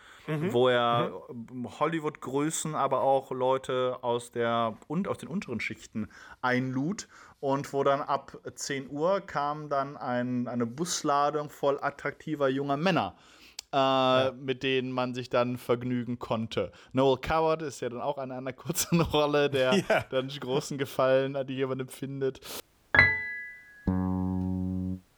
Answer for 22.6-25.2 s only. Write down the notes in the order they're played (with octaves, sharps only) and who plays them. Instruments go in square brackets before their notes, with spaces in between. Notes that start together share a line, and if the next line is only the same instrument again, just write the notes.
[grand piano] G#6 B6
[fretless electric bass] F#2